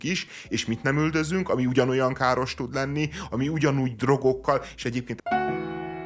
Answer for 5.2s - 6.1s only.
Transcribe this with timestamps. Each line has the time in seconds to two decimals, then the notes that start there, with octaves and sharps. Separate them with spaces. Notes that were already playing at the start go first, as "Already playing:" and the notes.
5.26 F5
5.31 D2 F#4 F#5
5.48 E3